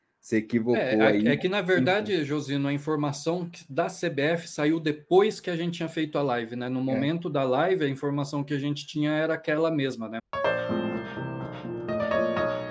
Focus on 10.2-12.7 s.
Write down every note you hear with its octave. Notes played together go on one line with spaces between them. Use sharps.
C#5
A#1 C5 D5
A2 F3 G#3 C4
C2
C3 E3
B1
A#2 F3
A2 D#5
D5
F3 A#3 C#5 D#5
B1 C#5 D#5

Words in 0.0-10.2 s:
se equivocou é, é aí. É que, na verdade, Josino, a informação da CBF saiu depois que a gente tinha feito a live, né? No é. momento é. da live, a informação que a gente tinha era aquela mesma, né?